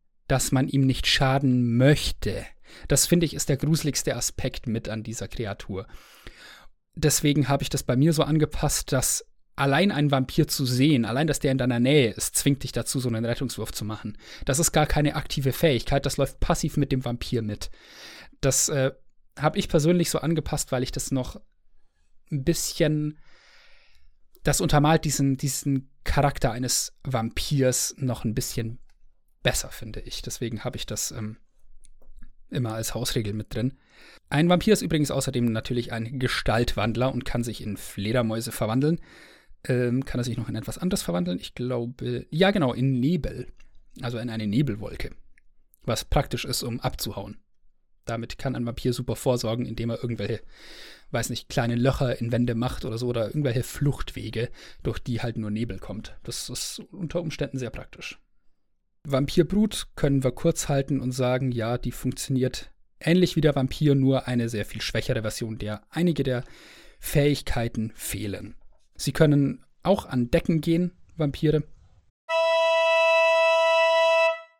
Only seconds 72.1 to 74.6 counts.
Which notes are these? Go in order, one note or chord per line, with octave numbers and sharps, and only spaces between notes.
E5 B5 E6